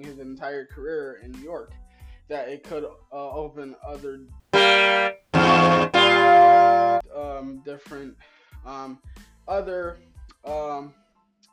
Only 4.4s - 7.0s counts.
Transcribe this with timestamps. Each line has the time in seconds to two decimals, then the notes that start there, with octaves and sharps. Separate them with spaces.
4.53 G3 A#3 A#4
5.34 E2 G#2
5.94 A#2 G3 F4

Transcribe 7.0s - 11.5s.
um, different, um, other, um,